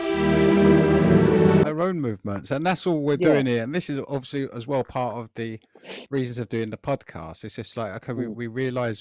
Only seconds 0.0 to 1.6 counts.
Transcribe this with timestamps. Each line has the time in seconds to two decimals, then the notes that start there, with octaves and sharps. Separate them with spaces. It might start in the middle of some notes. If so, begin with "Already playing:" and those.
Already playing: E4 G4
0.08 D#2 D#3 G3
0.38 E2 D#3 G3
0.67 D#2 D#3 F#3
0.96 A2 E3 G3 F#4 A4
1.26 F#2 D#3 G3 F#4 A4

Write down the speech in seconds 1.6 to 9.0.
their own movements, and that's all we're doing here. And this is obviously as well part of the reasons of doing the podcast. It's just like okay, we, Mm. we realize